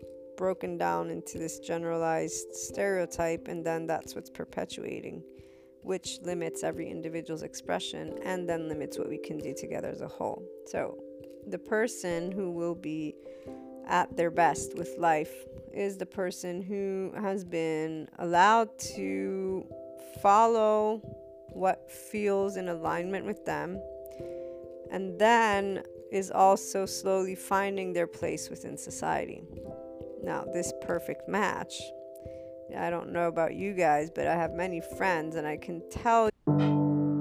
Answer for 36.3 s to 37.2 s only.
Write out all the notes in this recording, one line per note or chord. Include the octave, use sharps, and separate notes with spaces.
G1 G2 D3